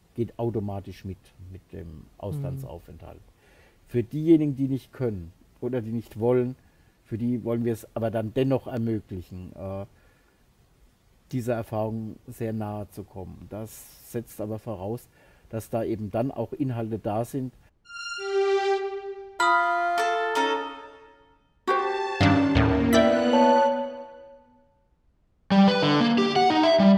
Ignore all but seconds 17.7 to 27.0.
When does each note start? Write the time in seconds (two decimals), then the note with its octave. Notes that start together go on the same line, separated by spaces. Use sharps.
17.83 F6
18.17 G4
19.40 F4 B5 D#6 F6
19.98 A4 A5
20.35 C#4 D#4 A4
21.67 F#4 G4 C5 A5
22.21 G2 D#3 C#4 D4 F5
22.55 D#2 A2 A#3
22.93 B3 E4 D5 E5 G5 F#6 B6
23.33 C#5 A5
25.51 G3
25.68 B4
25.82 D3
26.00 A#3
26.18 G4
26.36 F#5
26.50 D#4
26.63 E5
26.80 G3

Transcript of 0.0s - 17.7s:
geht automatisch mit, mit dem Auslandsaufenthalt. Mhm. Für diejenigen, die nicht können oder die nicht wollen, für die wollen wir es aber dann dennoch ermöglichen. Äh, dieser Erfahrung sehr nahe zu kommen. Das setzt aber voraus, dass da eben dann auch Inhalte da sind,